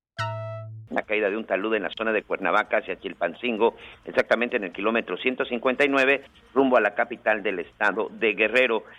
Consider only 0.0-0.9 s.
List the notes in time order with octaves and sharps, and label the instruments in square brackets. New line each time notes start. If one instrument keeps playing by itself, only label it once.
[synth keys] A2 [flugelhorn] E5 [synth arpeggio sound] A#5 E6 F#6